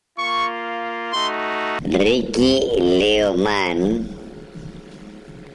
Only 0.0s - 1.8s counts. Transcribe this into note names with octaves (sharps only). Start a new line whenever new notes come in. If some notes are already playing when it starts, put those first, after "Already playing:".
A#3 F4 C#6
A3 D#4 F#4 C6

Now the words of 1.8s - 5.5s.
Ricky Leoman.